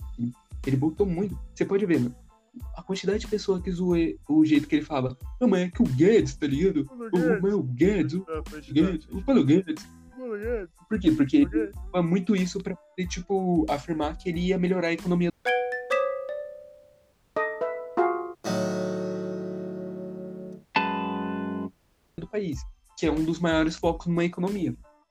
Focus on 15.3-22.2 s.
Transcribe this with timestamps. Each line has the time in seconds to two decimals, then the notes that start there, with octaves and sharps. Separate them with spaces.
15.45 B4 F#5 G#6 D7 G7
15.72 A6
15.90 C5 C#5 D6 D#6 B6 E7
16.29 D5
17.36 A4 D#5 D6
17.61 B4 E5
17.97 F4 F#4 G#4 F5
18.45 A2 D#3 F#3
20.76 F#2 G#3 B4 A5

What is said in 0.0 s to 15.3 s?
Ele botou muito. Você pode ver, mano. A quantidade de pessoa que zoou o jeito que ele falava. Não, mas é que o Guedes, tá ligado? O, mas o Guedes, o Guedes, o Paulo Guedes. Por quê? Porque ele faz muito isso pra poder, tipo, afirmar que ele ia melhorar a economia